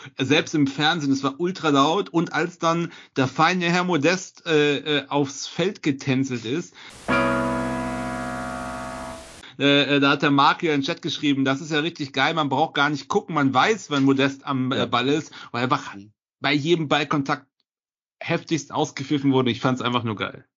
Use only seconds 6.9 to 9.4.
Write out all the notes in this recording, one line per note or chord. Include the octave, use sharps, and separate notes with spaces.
C2 B3 C#5 D#6 F6 D7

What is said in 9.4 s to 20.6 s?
äh, äh, da hat der Marc ja in den Chat geschrieben, das ist ja richtig geil, man braucht gar nicht gucken, man weiß, wenn Modest am Ja. äh, Ball ist, weil er einfach Mhm. bei jedem Ballkontakt heftigst ausgepfiffen wurde. Ich fand's einfach nur geil.